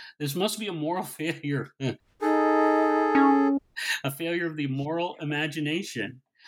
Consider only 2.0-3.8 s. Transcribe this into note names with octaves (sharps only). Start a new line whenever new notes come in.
D#4 G#4 A4
C#4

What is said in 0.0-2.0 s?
This must be a moral failure,